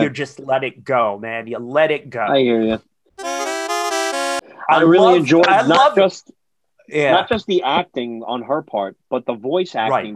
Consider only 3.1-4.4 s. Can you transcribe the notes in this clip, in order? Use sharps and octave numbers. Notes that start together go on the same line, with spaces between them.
G4
C#4 F4
G#4
E4 G4
F4 G#4
G#4
E4 G4
C#4 F4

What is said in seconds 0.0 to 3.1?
you just let it go, man. You let it go. I hear you.